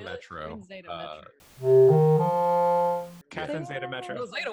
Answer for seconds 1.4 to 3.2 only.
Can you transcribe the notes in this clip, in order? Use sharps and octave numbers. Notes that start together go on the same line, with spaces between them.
C3
D#3
F3